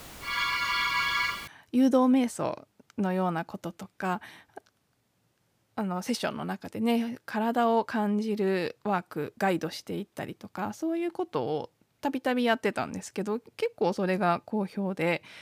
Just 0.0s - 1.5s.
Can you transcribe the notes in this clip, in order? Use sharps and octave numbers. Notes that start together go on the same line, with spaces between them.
B5 C#6 D6 F6 G#6 C#7